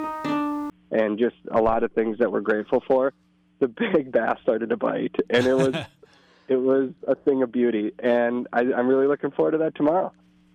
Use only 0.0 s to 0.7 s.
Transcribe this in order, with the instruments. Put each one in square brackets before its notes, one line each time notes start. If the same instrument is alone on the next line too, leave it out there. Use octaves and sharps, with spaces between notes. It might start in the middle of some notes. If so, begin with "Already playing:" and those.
Already playing: [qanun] D#4
D4